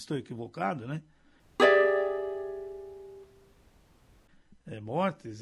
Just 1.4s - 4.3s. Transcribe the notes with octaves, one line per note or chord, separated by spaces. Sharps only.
G4 G#4 D5 E5